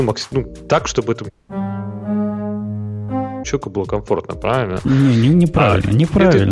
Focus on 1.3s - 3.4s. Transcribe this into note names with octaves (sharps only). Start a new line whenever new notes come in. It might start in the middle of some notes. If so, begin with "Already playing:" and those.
G#2 G3
G#3
G#2
C4